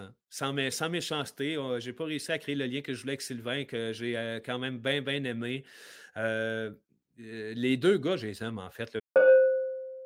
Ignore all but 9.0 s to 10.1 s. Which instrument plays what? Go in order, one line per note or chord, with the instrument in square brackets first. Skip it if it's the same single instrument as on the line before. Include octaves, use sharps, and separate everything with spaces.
[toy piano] C5